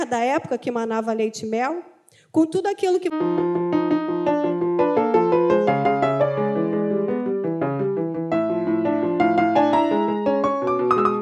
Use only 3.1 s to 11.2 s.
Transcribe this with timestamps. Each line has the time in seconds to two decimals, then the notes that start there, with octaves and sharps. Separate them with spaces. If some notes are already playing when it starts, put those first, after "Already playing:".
Already playing: D#4
3.20 F3
3.38 F3
3.55 F3
3.73 D#4
3.91 D#4
4.08 F3
4.26 D4
4.44 F3
4.61 F3
4.79 D4 B4
4.96 A#3 A4
5.14 F3 A4
5.32 F3 B4
5.50 G#3 C5
5.67 C#3 F5
5.85 C#3 F5
6.02 C#3 E5
6.20 C#4 D5
6.37 G#3
6.55 E3
6.73 G#3
6.90 G3
7.08 B3
7.26 G3
7.44 E3
7.61 C#3
7.79 G3
7.97 E3
8.14 E3
8.32 A2 E5
8.49 F3
8.67 A2
8.85 D4
9.03 F3
9.20 A2 F5
9.37 A2 F5
9.55 D4 G#5
9.73 E4 A#5
9.91 G#3
10.08 G#3
10.26 C#4
10.44 C#4 C#6
10.62 B2
10.67 D6
10.79 B2
10.91 D#6
10.96 G#3 E6
11.05 D#6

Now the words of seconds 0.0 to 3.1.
da época que manava leite e mel? Com tudo aquilo que